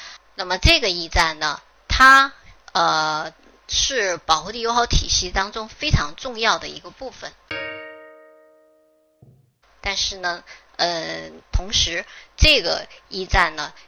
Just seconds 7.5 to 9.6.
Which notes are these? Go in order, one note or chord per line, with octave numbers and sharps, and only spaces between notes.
D#4 A#4 C#5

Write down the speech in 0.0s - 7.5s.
那么这个驿站呢，它呃是保护地友好体系当中非常重要的一个部分，